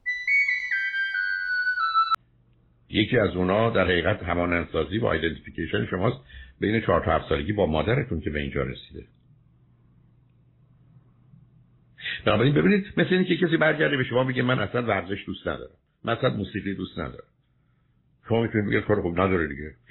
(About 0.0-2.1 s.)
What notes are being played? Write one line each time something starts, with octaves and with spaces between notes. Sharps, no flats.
B6
C#7
B6
G6
G6
F#6
E6